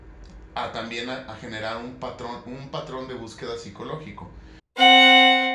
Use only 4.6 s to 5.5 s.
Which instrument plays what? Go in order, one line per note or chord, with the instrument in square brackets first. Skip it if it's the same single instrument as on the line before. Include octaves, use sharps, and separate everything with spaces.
[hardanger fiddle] C4 F#5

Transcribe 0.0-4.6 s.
a también a, a generar un patrón, un patrón de búsqueda psicológico.